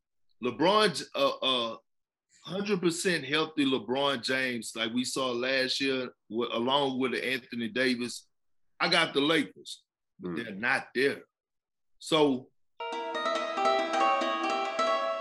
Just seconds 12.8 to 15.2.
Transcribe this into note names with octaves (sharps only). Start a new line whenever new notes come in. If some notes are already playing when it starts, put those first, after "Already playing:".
Already playing: A#4 E5
E4
D#5
E5
E4 D#5
G4
E5
E4
D#5 G5
C#5
E4 D#5
G4
E5
E4
E5
C#5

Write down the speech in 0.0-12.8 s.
LeBron, uh, uh, hundred percent healthy LeBron James, like we saw last year, with, along with Anthony Davis. I got the Lakers, but mm. they're not there. So,